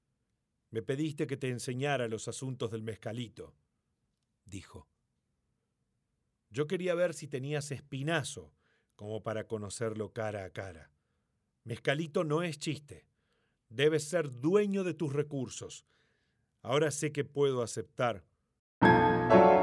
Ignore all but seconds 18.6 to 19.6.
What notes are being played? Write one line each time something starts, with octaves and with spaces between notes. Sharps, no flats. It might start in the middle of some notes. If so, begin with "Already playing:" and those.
B1 F3 A4 G#6
F#3 D4 F4 A4 C#5 E5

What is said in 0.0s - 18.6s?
Me pediste que te enseñara los asuntos del mezcalito, dijo. Yo quería ver si tenías espinazo como para conocerlo cara a cara. Mezcalito no es chiste. Debes ser dueño de tus recursos. Ahora sé que puedo aceptar